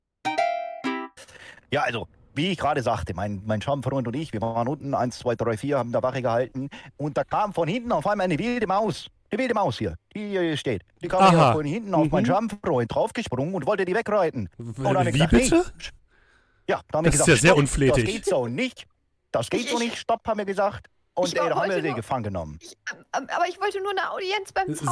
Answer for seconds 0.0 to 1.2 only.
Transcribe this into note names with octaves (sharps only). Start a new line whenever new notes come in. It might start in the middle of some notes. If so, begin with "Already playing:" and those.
D#4 G5
E5 F5 G5
C4 E4 G4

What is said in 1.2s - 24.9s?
Ja, also, wie ich gerade sagte, mein, mein Schamfreund und ich, wir waren unten, eins, zwei, drei, vier, haben da Wache gehalten. Und da kam von hinten auf einmal eine wilde Maus. Eine wilde Maus hier, die hier steht. Die kam Aha. hier von hinten auf Mhm. meinen Schamfreund draufgesprungen und wollte die wegreiten. Und dann ich Wie gesagt, bitte? Nee. Ja, da haben Das wir ist gesagt, ja sehr unflätig. Das geht so nicht. Das geht so nicht. Stopp, haben wir gesagt. Und Ich äh, da haben wir sie gefangen genommen. Ich, ähm, aber ich wollte nur eine Audienz beim Zauberer.